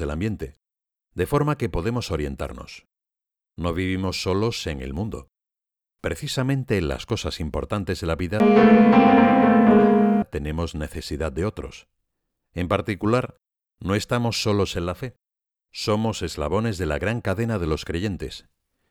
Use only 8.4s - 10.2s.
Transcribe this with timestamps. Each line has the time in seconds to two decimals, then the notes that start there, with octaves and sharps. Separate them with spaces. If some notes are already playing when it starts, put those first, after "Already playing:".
Already playing: G#3 A#3
8.56 A3 B3
8.92 A#3 C4
9.07 B3
9.17 A#3 C4
9.42 A3 B3
9.66 G#3 A#3